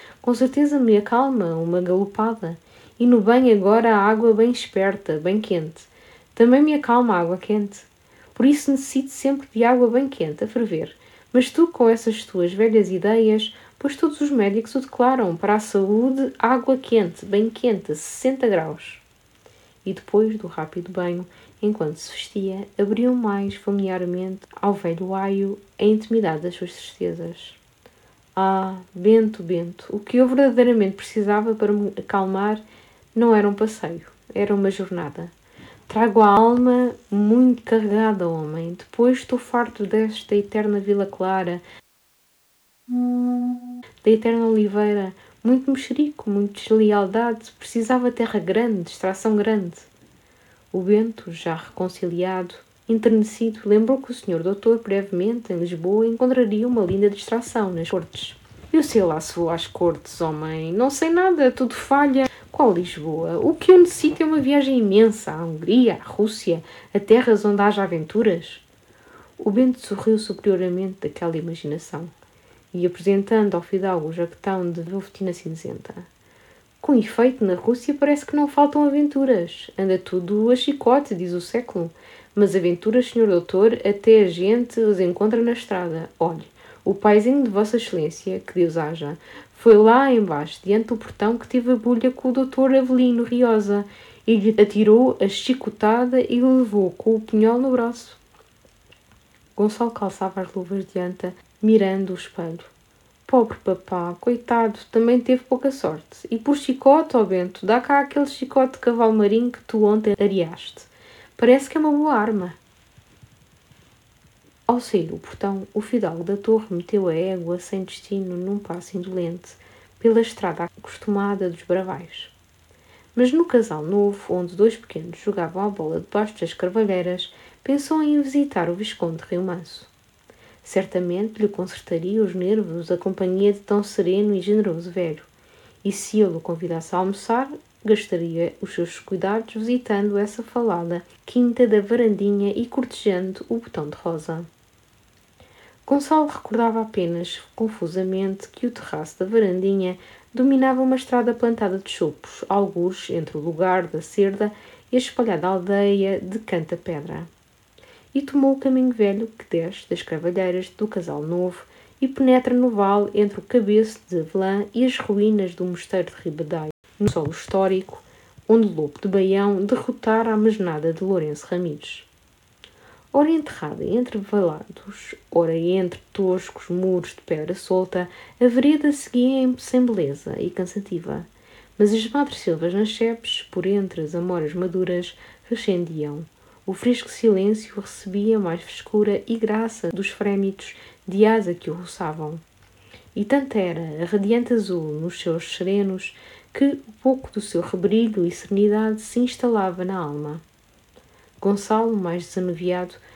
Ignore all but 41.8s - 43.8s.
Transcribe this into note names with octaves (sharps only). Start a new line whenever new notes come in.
B3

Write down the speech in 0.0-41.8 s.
Com certeza me acalma uma galopada. E no banho agora a água bem esperta, bem quente. Também me acalma a água quente. Por isso necessito sempre de água bem quente, a ferver. Mas tu, com essas tuas velhas ideias, pois todos os médicos o declaram para a saúde água quente, bem quente, a 60 graus. E depois do rápido banho, enquanto se vestia, abriu mais familiarmente ao velho aio a intimidade das suas tristezas. Ah, Bento, Bento, o que eu verdadeiramente precisava para me acalmar não era um passeio, era uma jornada. Trago a alma muito carregada, homem. Depois estou farto desta eterna Vila Clara,